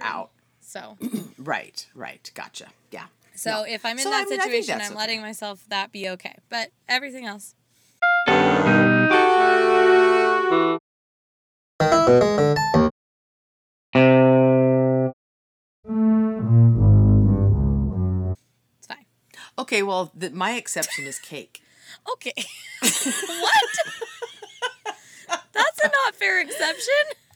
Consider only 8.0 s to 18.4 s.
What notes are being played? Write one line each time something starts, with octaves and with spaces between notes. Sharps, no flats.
F5
G2 D#3 B3 C#4 A4
B2 G3 D#4
F#4 G4 A4
A3
E3
D#3
E4
B2
G#3
D3
A5
D#2
C3
A3
A#2
G#1
G2
C#2
F#2